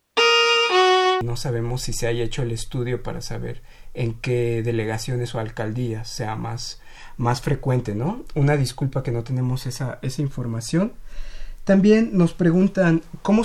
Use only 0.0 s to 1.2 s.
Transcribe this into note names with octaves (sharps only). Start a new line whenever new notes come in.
A#4 D#6
F#4